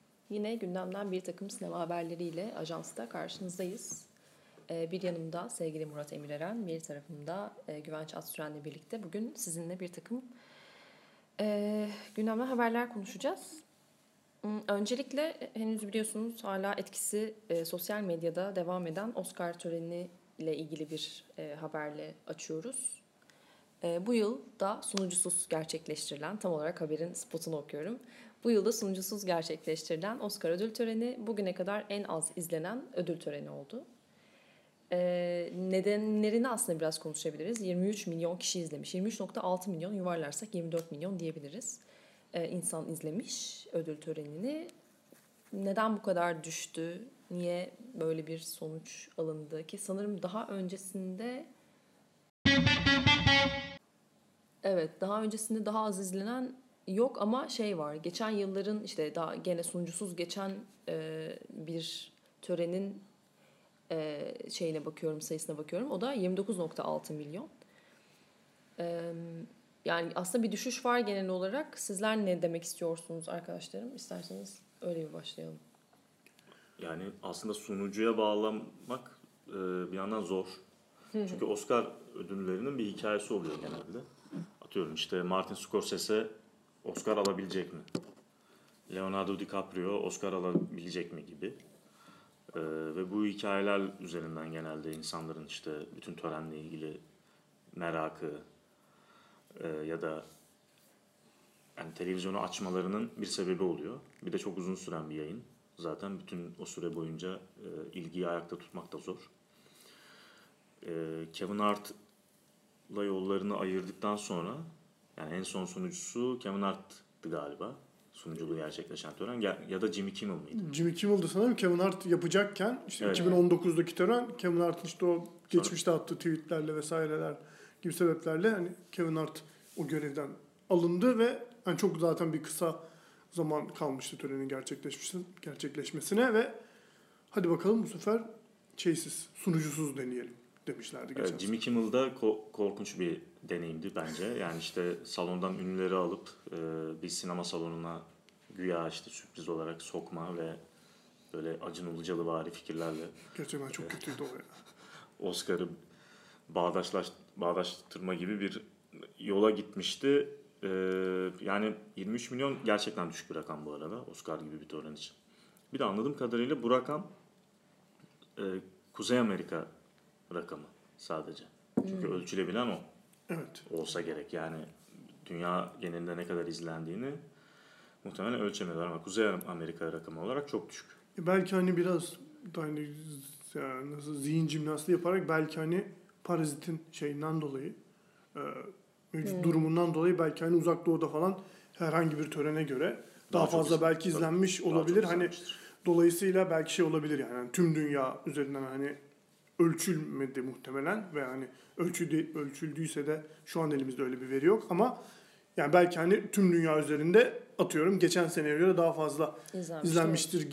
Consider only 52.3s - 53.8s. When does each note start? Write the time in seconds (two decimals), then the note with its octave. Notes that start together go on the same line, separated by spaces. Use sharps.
52.46 C#4
52.67 D4
52.87 C#4
53.07 D4
53.27 C#4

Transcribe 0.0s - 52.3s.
Yine gündemden bir takım sinema haberleriyle ajansta karşınızdayız. Ee, bir yanımda sevgili Murat Emireren, bir tarafımda e, Güvenç Atsüren'le birlikte bugün sizinle bir takım e, gündemden haberler konuşacağız. Hmm, öncelikle henüz biliyorsunuz hala etkisi e, sosyal medyada devam eden Oscar töreni ile ilgili bir haberle açıyoruz. bu yıl da sunucusuz gerçekleştirilen, tam olarak haberin spotunu okuyorum. Bu yılda sunucusuz gerçekleştirilen Oscar ödül töreni bugüne kadar en az izlenen ödül töreni oldu. Ee, nedenlerini aslında biraz konuşabiliriz. 23 milyon kişi izlemiş. 23.6 milyon yuvarlarsak 24 milyon diyebiliriz. Ee, insan izlemiş ödül törenini. Neden bu kadar düştü? Niye böyle bir sonuç alındı ki sanırım daha öncesinde